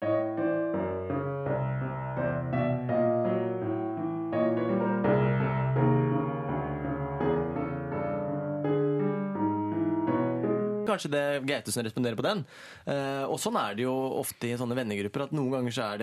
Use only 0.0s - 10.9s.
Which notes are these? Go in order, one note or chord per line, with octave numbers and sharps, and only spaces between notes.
A2 C#5 D#5
E3 C5 D5
F#2
C#3
C2
C3
E2 C5 D5
B2 D5 E5
A#2 D#5 F5
F#3
A2
E3
A#2 C#5 D#5
B4 C#5
G3
A#4 C5
C2 G#4 A#4
C3 A4
D#2 G#4 A#4
C#3
D2
C#3
E2 G#4 A#4
C#3 A4
G2 A4
D3
D3 G#4
G3
G#2
E3
B2 B4 C#5
G#3